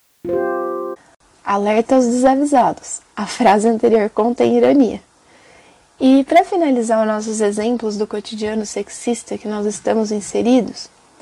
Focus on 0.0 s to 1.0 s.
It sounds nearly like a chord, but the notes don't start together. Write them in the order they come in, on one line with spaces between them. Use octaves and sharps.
F4 C5 G4